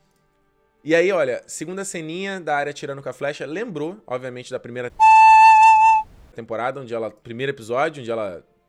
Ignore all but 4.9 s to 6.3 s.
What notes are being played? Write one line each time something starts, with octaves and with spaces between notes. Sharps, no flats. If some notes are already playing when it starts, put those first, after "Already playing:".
A5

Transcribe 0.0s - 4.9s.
E aí, olha, segunda ceninha da área tirando com a flecha, lembrou, obviamente, da primeira